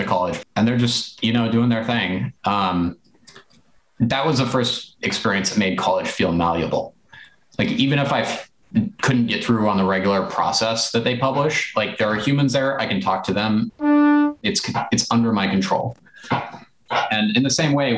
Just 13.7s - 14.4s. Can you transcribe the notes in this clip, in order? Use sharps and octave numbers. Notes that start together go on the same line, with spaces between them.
D4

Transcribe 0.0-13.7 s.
a college, and they're just you know doing their thing. Um, that was the first experience that made college feel malleable. Like even if I f- couldn't get through on the regular process that they publish, like there are humans there. I can talk to them.